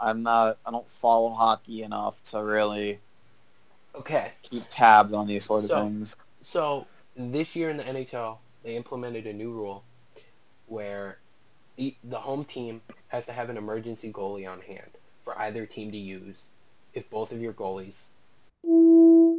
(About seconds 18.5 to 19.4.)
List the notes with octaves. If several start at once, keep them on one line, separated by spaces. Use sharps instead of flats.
E4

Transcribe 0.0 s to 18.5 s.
I'm not. I don't follow hockey enough to really Okay. keep tabs on these sort of So- things. So this year in the NHL, they implemented a new rule where the, the home team has to have an emergency goalie on hand for either team to use if both of your goalies